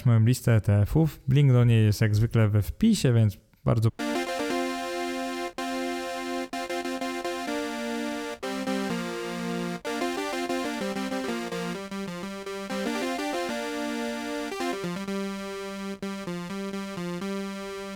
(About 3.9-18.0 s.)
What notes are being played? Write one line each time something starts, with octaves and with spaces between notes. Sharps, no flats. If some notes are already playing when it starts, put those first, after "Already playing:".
A#3 D4
C4 F4
C4 F4
A#3 D4
C4 F4
C4 F4
C4 F4
C4 F4
C4 F4
C4 F4
C4 F4
A#3 D4
G3 C4
G3 C4
F3 A#3
A#3 D4
C4 F4
D4 G4
C4 F4
C4 F4
A#3 D4
G3 C4
G3 C4
G3 C4
G3
F3 A#3
F3 A#3
G3
G3
F3
G3
G3
G3 C4
A#3 D4
G4
C4 F4
D4 G4
C4 F4
A#3 D4
G4
C4 F4
G3
F3
G3
G3
G3
F3
G3
G3
F3
G3